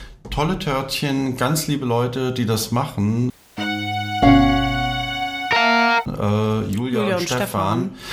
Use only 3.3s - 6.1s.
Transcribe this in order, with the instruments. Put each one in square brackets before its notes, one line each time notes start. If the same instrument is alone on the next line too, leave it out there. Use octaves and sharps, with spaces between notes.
[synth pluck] G#2 [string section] F#5
[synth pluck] G1 B2 [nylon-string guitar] C#4 F5
[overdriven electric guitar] A#4 F5 [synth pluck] E5 A5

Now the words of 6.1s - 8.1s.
Äh, Julia, Julia und, und Stefan. Stefan.